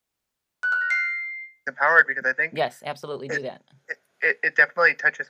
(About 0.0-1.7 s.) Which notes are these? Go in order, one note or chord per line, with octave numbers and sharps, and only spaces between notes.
F#6
F6
A#6
C7